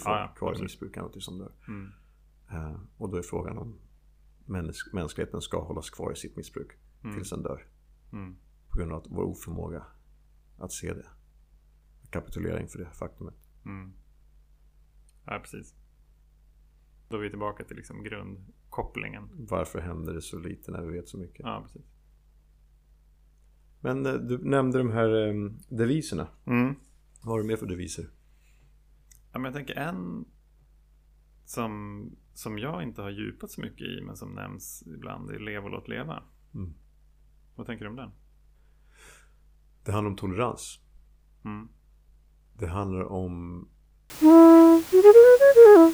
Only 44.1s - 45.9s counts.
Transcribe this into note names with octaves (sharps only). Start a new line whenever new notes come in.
D#4
E4
F#4
G#4
A#4
B4
C#5
A#4
G#4
E4